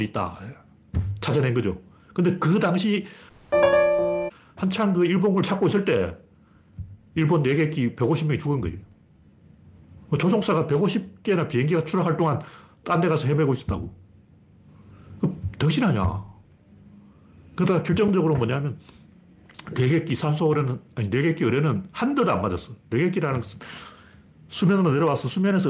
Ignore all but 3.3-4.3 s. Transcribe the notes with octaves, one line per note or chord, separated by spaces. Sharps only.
F3 D5
C#5
D5
F3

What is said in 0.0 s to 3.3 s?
있다. 찾아낸 거죠. 근데 그 당시